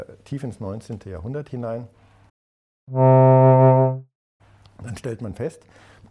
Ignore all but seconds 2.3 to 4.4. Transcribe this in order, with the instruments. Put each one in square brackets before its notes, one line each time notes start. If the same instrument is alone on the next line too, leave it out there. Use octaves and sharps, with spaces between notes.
[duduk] C3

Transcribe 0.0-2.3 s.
tief ins 19. Jahrhundert hinein,